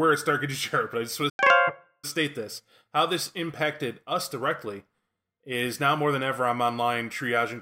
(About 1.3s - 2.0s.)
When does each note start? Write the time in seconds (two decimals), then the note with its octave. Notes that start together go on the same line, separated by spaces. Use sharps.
1.39 G5
1.43 C#5
1.46 C5
1.50 F5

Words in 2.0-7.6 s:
to state this: how this impacted us directly is now more than ever. I'm online triaging